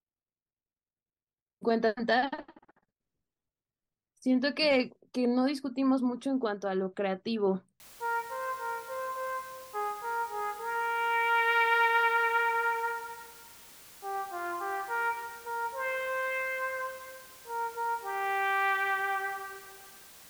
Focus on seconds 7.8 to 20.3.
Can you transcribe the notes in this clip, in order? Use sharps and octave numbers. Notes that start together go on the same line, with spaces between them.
A#4
C5
A#4
C5
C5
G#4
A#4
G#4
A#4
G4
F4
G4
A#4
A#4
C5
A#4
A#4
G4